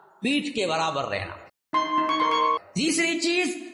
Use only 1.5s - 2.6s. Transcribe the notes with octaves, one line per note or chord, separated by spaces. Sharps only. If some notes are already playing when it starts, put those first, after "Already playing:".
D#4 C6
D#4
C#6
A#4 C6
C#6